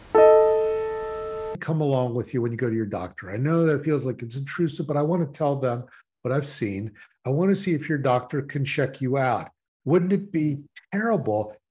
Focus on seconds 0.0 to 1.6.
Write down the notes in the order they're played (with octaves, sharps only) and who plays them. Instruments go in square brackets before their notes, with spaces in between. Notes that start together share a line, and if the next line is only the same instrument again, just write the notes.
[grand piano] A4 D#5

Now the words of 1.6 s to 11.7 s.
come along with you when you go to your doctor. I know that feels like it's intrusive, but I want to tell them what I've seen. I want to see if your doctor can check you out. Wouldn't it be terrible